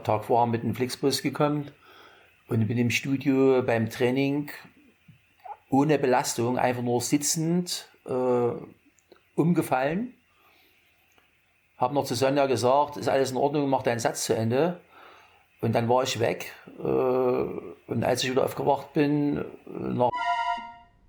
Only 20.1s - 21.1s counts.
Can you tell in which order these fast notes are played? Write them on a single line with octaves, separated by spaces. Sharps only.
B5 F5 A#5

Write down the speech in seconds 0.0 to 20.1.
Tag vorher mit dem Flixbus gekommen und bin im Studio beim Training ohne Belastung, einfach nur sitzend, äh, umgefallen. Hab noch zu Sonja gesagt, ist alles in Ordnung, mach deinen Satz zu Ende. Und dann war ich weg. Äh, und als ich wieder aufgewacht bin, nach